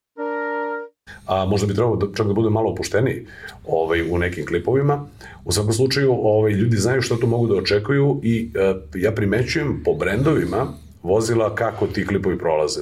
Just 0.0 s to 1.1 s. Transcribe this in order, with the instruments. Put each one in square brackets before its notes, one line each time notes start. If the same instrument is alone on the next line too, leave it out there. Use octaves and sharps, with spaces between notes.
[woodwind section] D4 A#4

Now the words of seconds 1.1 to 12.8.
a možda bi trebalo da, čak da bude malo opušteniji ovaj, u nekim klipovima. U svakom slučaju, ovaj, ljudi znaju šta to mogu da očekuju i e, ja primećujem po brendovima vozila kako ti klipovi prolaze.